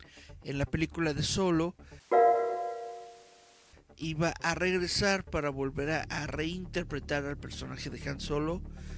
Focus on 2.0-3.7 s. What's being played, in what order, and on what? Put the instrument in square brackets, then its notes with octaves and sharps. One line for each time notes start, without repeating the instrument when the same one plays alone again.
[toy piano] F#4 A#4 B4 D5 E5 F5